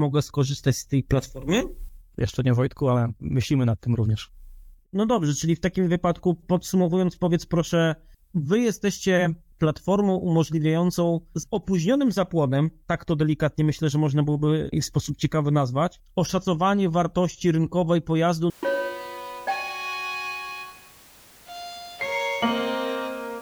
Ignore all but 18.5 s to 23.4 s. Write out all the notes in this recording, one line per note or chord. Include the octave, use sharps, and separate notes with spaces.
B3 F4 C#5
F#4 D5 G5 G#5
F5
A#4 C#5 C7
A#3 C4 A#4 D#5 F#7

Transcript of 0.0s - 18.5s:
mogę skorzystać z tej platformy? Jeszcze nie Wojtku, ale myślimy nad tym również. No dobrze, czyli w takim wypadku podsumowując, powiedz proszę, wy jesteście platformą umożliwiającą z opóźnionym zapłonem, tak to delikatnie myślę, że można byłoby w sposób ciekawy nazwać, oszacowanie wartości rynkowej pojazdu